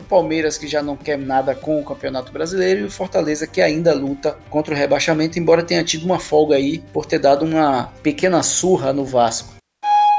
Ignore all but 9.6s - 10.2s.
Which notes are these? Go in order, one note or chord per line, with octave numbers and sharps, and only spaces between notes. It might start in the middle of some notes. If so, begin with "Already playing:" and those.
G#5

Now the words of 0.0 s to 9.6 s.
O Palmeiras que já não quer nada com o Campeonato Brasileiro e o Fortaleza que ainda luta contra o rebaixamento, embora tenha tido uma folga aí por ter dado uma pequena surra no Vasco.